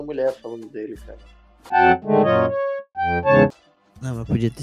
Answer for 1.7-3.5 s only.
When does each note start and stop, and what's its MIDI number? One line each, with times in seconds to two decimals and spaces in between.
1.73 1.92 41
1.73 1.92 54
1.73 1.92 78
1.73 1.92 79
1.73 1.92 81
2.04 2.22 45
2.04 2.22 50
2.04 2.22 51
2.04 2.22 56
2.04 2.22 57
2.23 2.46 42
2.23 2.46 46
2.23 2.46 54
2.23 2.46 65
2.23 2.46 73
2.23 2.46 75
2.48 2.78 73
2.97 3.18 41
2.97 3.18 79
3.25 3.43 40
3.25 3.43 44
3.25 3.43 49
3.25 3.43 73
3.25 3.43 81